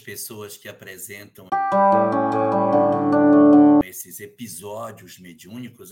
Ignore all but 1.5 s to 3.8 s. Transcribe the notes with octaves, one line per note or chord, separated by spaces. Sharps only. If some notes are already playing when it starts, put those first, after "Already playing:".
G4
G3
A2
C#4
A2
G3
D3
D3
D4
A3
D3